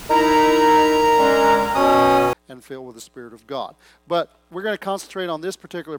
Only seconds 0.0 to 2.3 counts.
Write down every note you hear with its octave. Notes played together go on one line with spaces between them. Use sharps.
D#4 E4 A#4 A#5
D3 G#3 C#4
B2 C#4 D#6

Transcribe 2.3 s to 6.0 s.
and filled with the Spirit of God. But we're going to concentrate on this particular